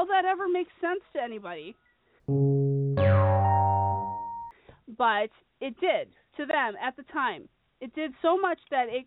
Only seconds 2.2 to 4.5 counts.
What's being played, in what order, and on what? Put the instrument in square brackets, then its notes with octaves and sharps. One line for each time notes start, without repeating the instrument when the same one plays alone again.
[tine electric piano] C#3
[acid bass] G2 [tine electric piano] C#5
[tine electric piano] A#5